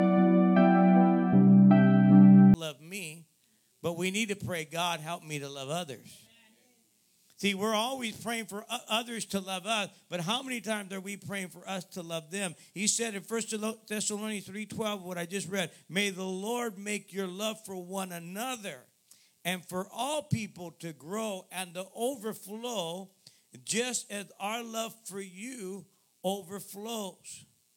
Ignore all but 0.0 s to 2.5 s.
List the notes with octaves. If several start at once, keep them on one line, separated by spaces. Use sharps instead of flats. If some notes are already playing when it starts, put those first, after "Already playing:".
Already playing: F#3 B3 E4 D5 F#5
F#3 B3 E4
F#3 B3 E4 E5 G5
F#3 B3 E4
C3 G3 D4
C3 G3 D4 E5 G5
C3 G3 D4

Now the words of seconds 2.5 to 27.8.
love me, but we need to pray, God, help me to love others. See, we're always praying for others to love us, but how many times are we praying for us to love them? He said in 1 Thessalonians 3:12, what I just read, may the Lord make your love for one another and for all people to grow and to overflow, just as our love for you overflows.